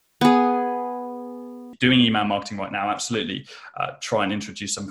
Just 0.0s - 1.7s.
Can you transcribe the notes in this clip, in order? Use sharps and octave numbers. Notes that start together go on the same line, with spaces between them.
B3 G#4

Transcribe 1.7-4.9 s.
doing email marketing right now, absolutely uh, try and introduce some